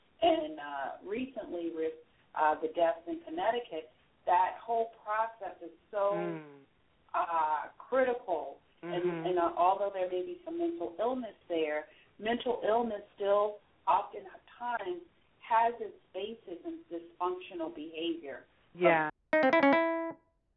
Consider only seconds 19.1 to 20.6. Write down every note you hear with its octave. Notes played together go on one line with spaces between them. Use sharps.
D#4
C4
E4
C#4
E4